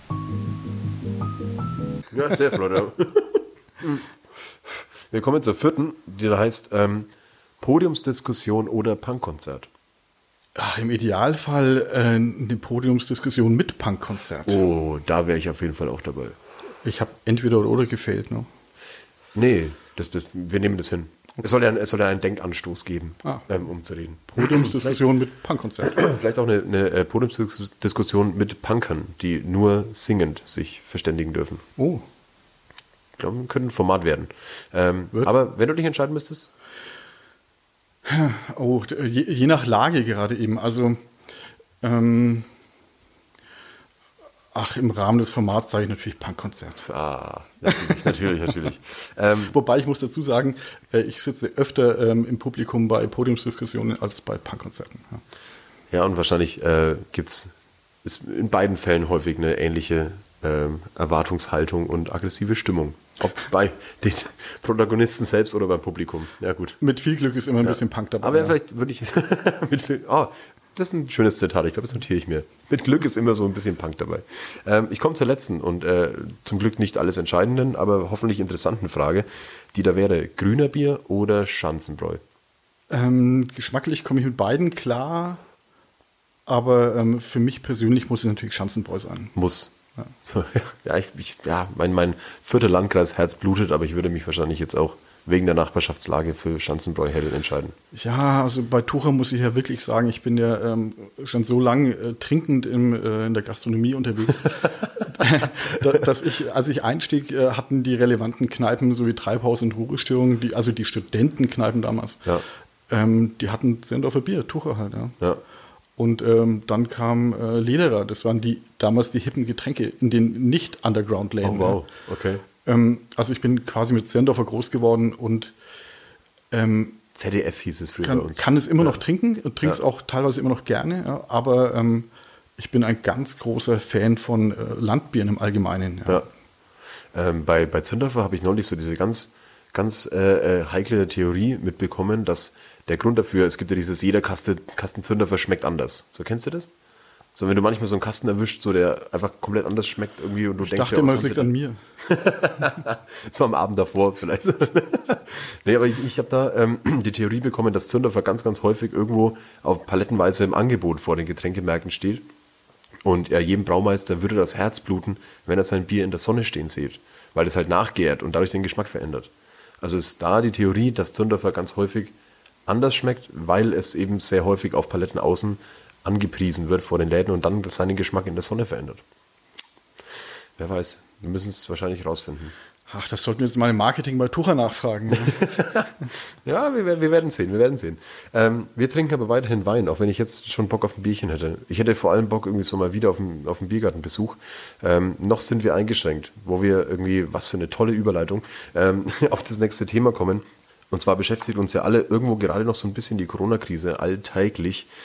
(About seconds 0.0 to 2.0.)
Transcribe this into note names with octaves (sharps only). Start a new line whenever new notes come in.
G#1 C#6
G#2 G3 A#3
G#1
G#2 G3 A#3
G#1
G#2 G3 A#3
G#1 D#6
G#2 G3 A#3
E1 E6
D#2 C#3 G#3 B3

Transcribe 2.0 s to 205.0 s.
Ja, sehr flott. Ja. Wir kommen zur vierten, die da heißt ähm, Podiumsdiskussion oder Punkkonzert. Ach, im Idealfall äh, eine Podiumsdiskussion mit Punkkonzert. Oh, da wäre ich auf jeden Fall auch dabei. Ich habe entweder oder, oder gefehlt. Ne? Nee, das, das, wir nehmen das hin. Es soll ja, es soll ja einen Denkanstoß geben, Ah. ähm, um zu reden. Podiumsdiskussion mit Punkkonzert. Vielleicht auch eine, eine äh, Podiumsdiskussion mit Punkern, die nur singend sich verständigen dürfen. Oh, Ich glaube, könnte ein Format werden. Ähm, aber wenn du dich entscheiden müsstest, oh d- je, je nach Lage gerade eben. Also, ähm, ach, im Rahmen des Formats sage ich natürlich Punkkonzert. ah, natürlich, natürlich, natürlich. Ähm, Wobei ich muss dazu sagen, äh, ich sitze öfter ähm, im Publikum bei Podiumsdiskussionen als bei Punkkonzerten. Ja. Ja, und wahrscheinlich äh, gibt's ist in beiden Fällen häufig eine ähnliche ähm, Erwartungshaltung und aggressive Stimmung. Ob bei den Protagonisten selbst oder beim Publikum. Ja, gut. Mit viel Glück ist immer ein bisschen Punk dabei. Aber ja. vielleicht würde ich mit viel, oh, das ist ein schönes Zitat, ich glaube, das notiere ich mir. Mit Glück ist immer so ein bisschen Punk dabei. Ähm, ich komme zur letzten und äh, zum Glück nicht alles Entscheidenden, aber hoffentlich interessanten Frage, die da wäre Grüner Bier oder Schanzenbräu? Ähm, geschmacklich komme ich mit beiden klar, aber ähm, für mich persönlich muss es natürlich Schanzenbräu sein. Muss. So, ja, ich, ich, ja mein, mein vierter Landkreis Herz blutet, aber ich würde mich wahrscheinlich jetzt auch wegen der Nachbarschaftslage für Schanzenbräu Hell entscheiden. Ja, also bei Tucher muss ich ja wirklich sagen, ich bin ja ähm, schon so lange äh, trinkend im, äh, in der Gastronomie unterwegs, da- dass ich, als ich einstieg, äh, hatten die relevanten Kneipen sowie Treibhaus und Ruhestörungen, die, also die Studentenkneipen damals, Ja. ähm, die hatten Zendorfer Bier, Tucher halt, ja. Ja. Und ähm, dann kam äh, Lederer, das waren die damals die hippen Getränke in den Nicht-Underground-Läden. Oh, wow. Okay. Ja. Ähm, also ich bin quasi mit Zendorfer groß geworden und ähm, ZDF hieß es früher bei kann, uns. kann es immer noch trinken und trinke es Ja. auch teilweise immer noch gerne, ja, aber ähm, ich bin ein ganz großer Fan von äh, Landbieren im Allgemeinen. Ja. Ja. Ähm, bei, bei Zündorfer habe ich neulich so diese ganz, ganz äh, äh, heikle Theorie mitbekommen, dass der Grund dafür, es gibt ja dieses, jeder Kaste, Kasten Zündorfer schmeckt anders. So kennst du das? So, wenn du manchmal so einen Kasten erwischt, so der einfach komplett anders schmeckt irgendwie und du Ich denkst dachte ja, immer, es liegt an mir. So am Abend davor vielleicht. nee, aber ich, ich habe da ähm, die Theorie bekommen, dass Zündorfer ganz, ganz häufig irgendwo auf palettenweise im Angebot vor den Getränkemärkten steht. Und ja, jedem Braumeister würde das Herz bluten, wenn er sein Bier in der Sonne stehen sieht, weil es halt nachgärt und dadurch den Geschmack verändert. Also ist da die Theorie, dass Zündorfer ganz häufig anders schmeckt, weil es eben sehr häufig auf Paletten außen angepriesen wird vor den Läden und dann seinen Geschmack in der Sonne verändert. Wer weiß, wir müssen es wahrscheinlich rausfinden. Ach, das sollten wir jetzt mal im Marketing bei Tucher nachfragen. Ja, wir, werden- wir werden sehen, wir werden sehen. Ähm, wir trinken aber weiterhin Wein, auch wenn ich jetzt schon Bock auf ein Bierchen hätte. Ich hätte vor allem Bock irgendwie so mal wieder auf einen, auf einen Biergartenbesuch. Ähm, noch sind wir eingeschränkt, wo wir irgendwie, was für eine tolle Überleitung, ähm, auf das nächste Thema kommen. Und zwar beschäftigt uns ja alle irgendwo gerade noch so ein bisschen die Corona-Krise alltäglich.